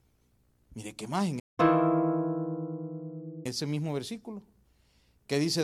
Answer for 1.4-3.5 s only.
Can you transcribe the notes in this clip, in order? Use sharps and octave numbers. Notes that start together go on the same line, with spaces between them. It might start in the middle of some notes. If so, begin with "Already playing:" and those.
D#3 E3 E4 F4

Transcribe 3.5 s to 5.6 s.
ese mismo versículo? ¿Qué dice